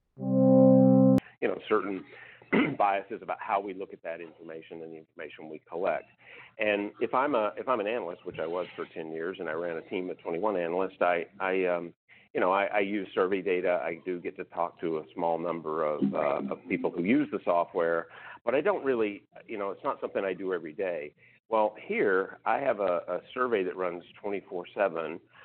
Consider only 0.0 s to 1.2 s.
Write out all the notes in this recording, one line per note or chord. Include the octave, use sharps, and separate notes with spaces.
C3 G3 C4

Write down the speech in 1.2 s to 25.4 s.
you know certain biases about how we look at that information and the information we collect. And if I'm a if I'm an analyst, which I was for 10 years, and I ran a team of 21 analysts, I I um, you know I, I use survey data. I do get to talk to a small number of uh, of people who use the software, but I don't really you know it's not something I do every day. Well, here I have a, a survey that runs 24/7,